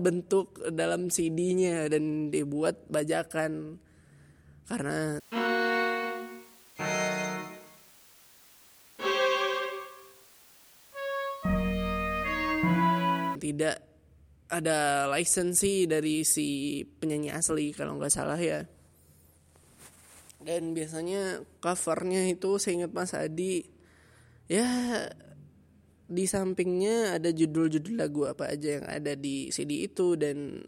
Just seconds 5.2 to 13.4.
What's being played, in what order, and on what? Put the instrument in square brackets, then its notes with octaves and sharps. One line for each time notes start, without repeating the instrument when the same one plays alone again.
[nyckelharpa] A#3 F#4
[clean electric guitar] D#3 F#3 A3 [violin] D#5 C7
[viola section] G4 C5 C#5
[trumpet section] C#5
[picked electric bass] D#1 F#3 [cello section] A#3 [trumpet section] D#5
[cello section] D#4 [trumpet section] C#5 [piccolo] C7
[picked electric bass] F3 [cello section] C#4 E4 [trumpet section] B4 [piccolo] B5